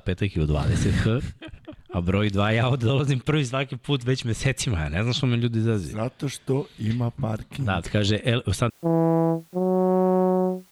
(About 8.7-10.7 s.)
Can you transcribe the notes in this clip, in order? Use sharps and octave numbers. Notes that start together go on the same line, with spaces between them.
E3
F#3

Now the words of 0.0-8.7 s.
petak je u 20 h, A broj 2, ja ovde dolazim prvi svaki put već mesecima, ja ne znam što me ljudi izazi. Zato što ima parking. Da, kaže, el, sad